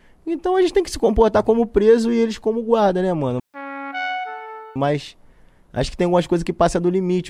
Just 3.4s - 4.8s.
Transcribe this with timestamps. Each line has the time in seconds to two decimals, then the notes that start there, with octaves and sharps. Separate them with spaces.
3.55 C#4
3.93 F#5
4.26 A4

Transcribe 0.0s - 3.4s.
Então a gente tem que se comportar como preso e eles como guarda, né, mano?